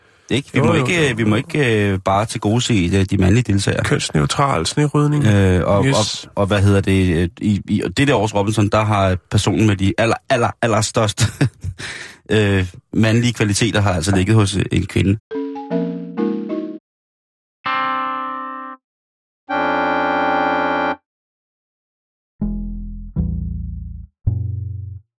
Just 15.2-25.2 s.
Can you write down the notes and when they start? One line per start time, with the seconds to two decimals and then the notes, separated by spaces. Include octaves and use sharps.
15.31 C#4 A4
15.55 G#5
15.70 F3 A#3 C4 C#4 A#4 E5
16.17 G#3 A#3 C#4 D#4 F4 A#4
16.49 D#4 E4 F#4 D#5
17.66 C4 D4
19.50 F2 C#4 D4 G5
22.41 E1 E2 G#3
23.16 A1 D#2 E3 G3
24.27 F#2 A#2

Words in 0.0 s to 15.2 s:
Ikke? Vi, Jo, må jo, ikke, jo. vi må ikke øh, bare til gode se de, de mandlige deltagere. Kønsneutral snerydning. Øh, og, Yes. og, og hvad hedder det? øh, I, i og det der års Robinson, der har personen med de aller, aller, aller største øh, mandlige kvaliteter har altså ligget hos øh, en kvinde.